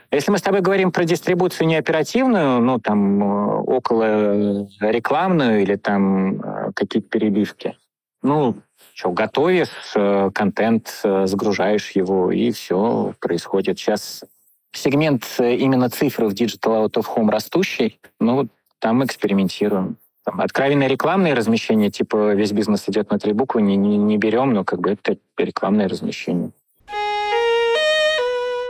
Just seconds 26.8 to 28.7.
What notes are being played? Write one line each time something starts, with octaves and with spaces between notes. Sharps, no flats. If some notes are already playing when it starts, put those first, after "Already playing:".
G#4
A#4
D#5
B4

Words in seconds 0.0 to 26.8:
Если мы с тобой говорим про дистрибуцию не оперативную, ну, там, э, около рекламную или там э, какие-то перебивки, ну, что, готовишь э, контент, загружаешь его, и все происходит. Сейчас сегмент именно цифры в Digital Out of Home растущий, ну, там экспериментируем Там, откровенно рекламные размещения, типа весь бизнес идет на три буквы, не, не, не берем, но как бы это рекламное размещение.